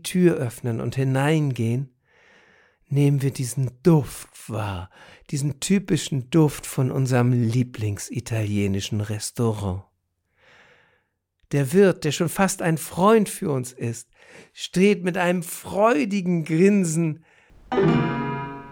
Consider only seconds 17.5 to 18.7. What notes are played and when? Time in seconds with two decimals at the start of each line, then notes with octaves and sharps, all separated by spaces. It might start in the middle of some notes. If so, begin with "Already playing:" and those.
17.72 B3
17.77 G3
17.83 E3
17.88 A#3
17.94 C#3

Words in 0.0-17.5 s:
Tür öffnen und hineingehen, nehmen wir diesen Duft wahr, diesen typischen Duft von unserem Lieblingsitalienischen Restaurant. Der Wirt, der schon fast ein Freund für uns ist, steht mit einem freudigen Grinsen